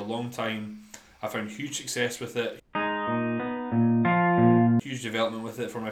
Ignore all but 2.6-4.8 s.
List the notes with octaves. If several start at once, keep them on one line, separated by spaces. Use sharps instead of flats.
G#3 D#4
A#2
B3
A#2
F3 F4
A#2